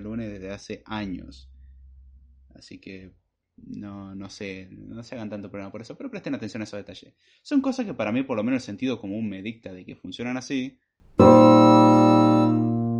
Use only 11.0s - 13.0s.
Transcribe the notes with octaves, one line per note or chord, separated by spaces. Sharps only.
A#2 G3 D#4 C5 E6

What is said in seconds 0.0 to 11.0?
lunes desde hace años. Así que no, no sé, no se hagan tanto problema por eso, pero presten atención a esos detalles. Son cosas que para mí, por lo menos el sentido común me dicta de que funcionan así,